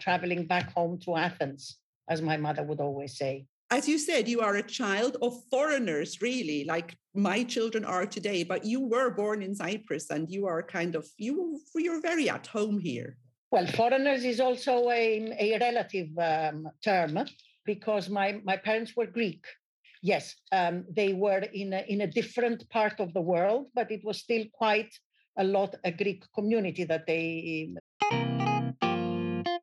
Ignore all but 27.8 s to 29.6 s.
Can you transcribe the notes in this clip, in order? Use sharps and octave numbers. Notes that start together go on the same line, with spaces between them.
G#4
C2 C3 E3 A#3 A#4
G4
G#4
G2 F3 A#3 F4 G4
F4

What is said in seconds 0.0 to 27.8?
traveling back home to Athens, as my mother would always say. As you said, you are a child of foreigners, really, like my children are today, but you were born in Cyprus and you are kind of, you, you're very at home here. Well, foreigners is also a, a relative um, term because my, my parents were Greek. Yes, um, they were in a, in a different part of the world, but it was still quite a lot a Greek community that they,